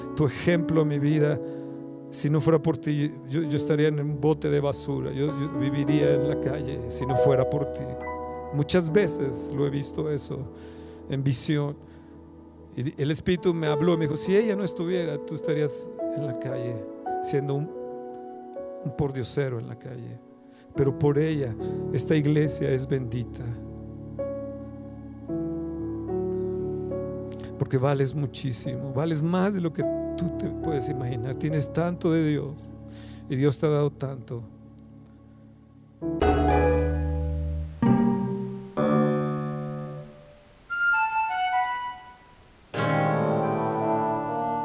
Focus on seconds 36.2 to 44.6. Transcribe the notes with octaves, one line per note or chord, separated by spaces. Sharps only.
D#2 D4 G#4 E5 F#5
B4 D5 G#5
C3 G3 A#3
D2
F6
A5
A5
F#5
B5
A#2 D#3 G3 G#3 C4 C#4
A2
A3 B3 G5
D4 E4
A#3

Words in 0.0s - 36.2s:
tu ejemplo a mi vida. Si no fuera por ti, yo, estaría en un bote de basura, yo viviría en la calle si no fuera por ti. Muchas veces lo he visto eso en visión. Y el Espíritu me habló, me dijo, si ella no estuviera, tú estarías en la calle, siendo un, un pordiosero en la calle. Pero por ella, esta iglesia es bendita. Porque vales muchísimo, vales más de lo que tú te puedes imaginar. Tienes tanto de Dios y Dios te ha dado tanto.